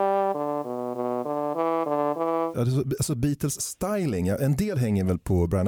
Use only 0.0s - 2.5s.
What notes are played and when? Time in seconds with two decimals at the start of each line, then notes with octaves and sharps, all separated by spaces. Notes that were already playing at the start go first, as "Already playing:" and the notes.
Already playing: G3
0.34 D3
0.64 B2
0.95 B2
1.25 D3
1.55 E3
1.86 D3
2.16 E3